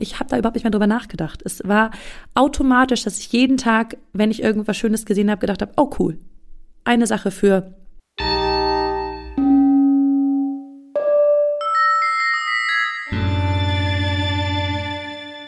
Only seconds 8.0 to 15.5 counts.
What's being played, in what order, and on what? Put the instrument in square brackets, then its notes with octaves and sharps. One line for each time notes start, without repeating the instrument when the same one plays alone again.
[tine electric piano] A#1 [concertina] D#4 [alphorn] G4 [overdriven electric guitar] A5
[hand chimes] C#4
D5
[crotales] E6
A#6
C7
A#6
D#6
B6
G#6
[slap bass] F#2 A2 [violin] D4 A6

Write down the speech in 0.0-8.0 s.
Ich habe da überhaupt nicht mehr drüber nachgedacht. Es war automatisch, dass ich jeden Tag, wenn ich irgendwas Schönes gesehen habe, gedacht habe, oh cool, eine Sache für